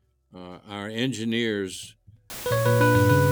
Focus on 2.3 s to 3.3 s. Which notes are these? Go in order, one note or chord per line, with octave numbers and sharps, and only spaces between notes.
B4
A#2 C#5
A#2 B4
D4 B4
G2 B4
C#3 B4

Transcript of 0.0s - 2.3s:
uh, our engineers